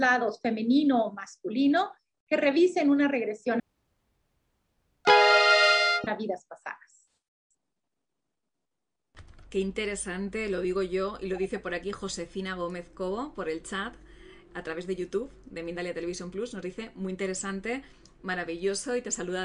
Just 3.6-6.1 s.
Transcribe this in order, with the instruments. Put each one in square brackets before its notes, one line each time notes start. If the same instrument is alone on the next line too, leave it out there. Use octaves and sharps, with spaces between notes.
[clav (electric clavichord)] G#4 B4 G#5 [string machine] D#5 F6 [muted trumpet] F5